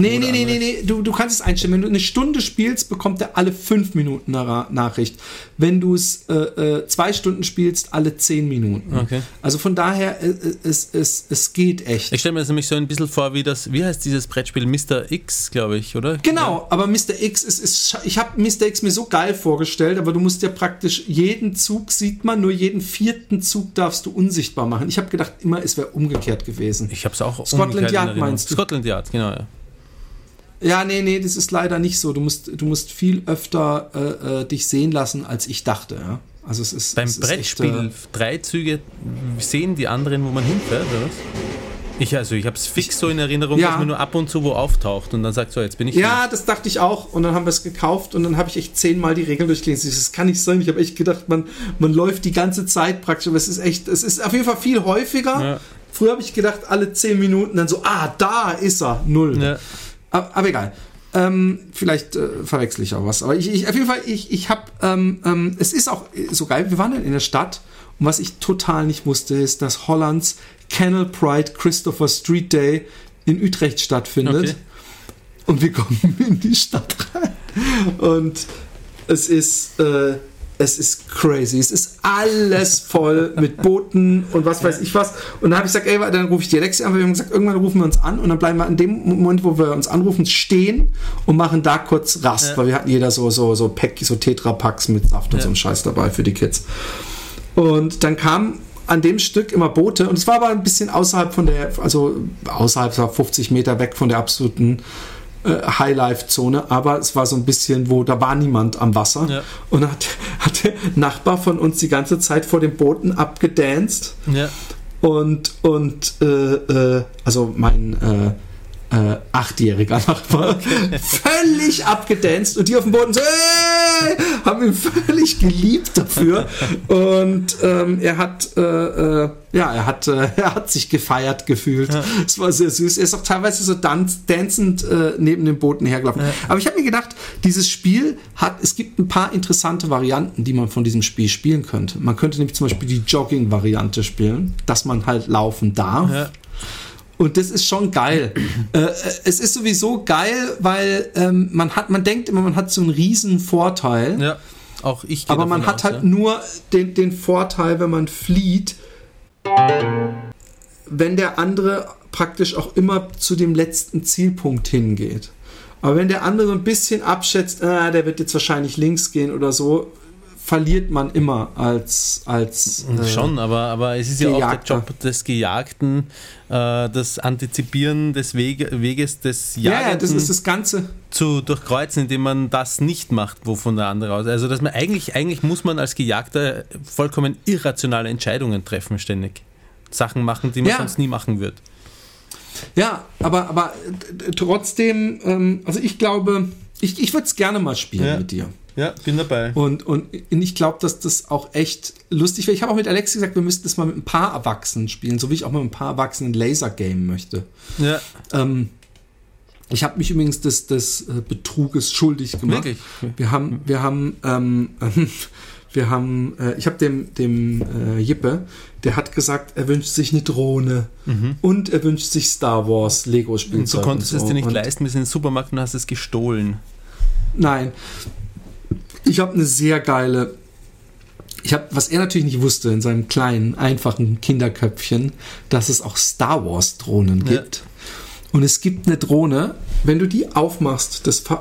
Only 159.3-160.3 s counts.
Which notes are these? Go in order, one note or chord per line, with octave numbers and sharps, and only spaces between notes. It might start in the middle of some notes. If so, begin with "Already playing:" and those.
G3
C3
D3
A#2